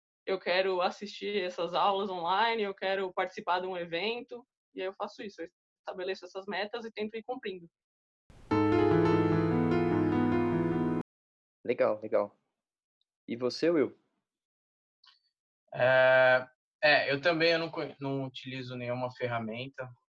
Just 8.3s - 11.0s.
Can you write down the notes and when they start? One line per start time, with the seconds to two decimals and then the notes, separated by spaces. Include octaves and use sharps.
8.51 G#2 A4
8.72 F4
8.78 G#4
8.91 E3
9.05 A4
9.12 G#2
9.32 E3
9.51 B3
9.71 F4
9.91 G#2
10.12 B3
10.32 F4
10.52 E3
10.71 B3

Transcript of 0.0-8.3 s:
eu quero assistir essas aulas online, eu quero participar de um evento, e aí eu faço isso, eu estabeleço essas metas e tento ir cumprindo.